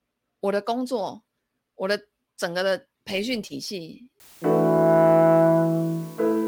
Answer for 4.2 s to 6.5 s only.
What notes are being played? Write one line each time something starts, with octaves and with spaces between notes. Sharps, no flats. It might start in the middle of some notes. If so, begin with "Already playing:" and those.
E3 A3 D4 F#4 B4
A3 E4 B4